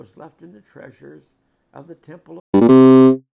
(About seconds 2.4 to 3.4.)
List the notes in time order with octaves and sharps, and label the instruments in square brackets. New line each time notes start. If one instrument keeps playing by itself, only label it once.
[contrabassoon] G2
A#2
C3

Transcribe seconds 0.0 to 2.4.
was left in the treasures of the temple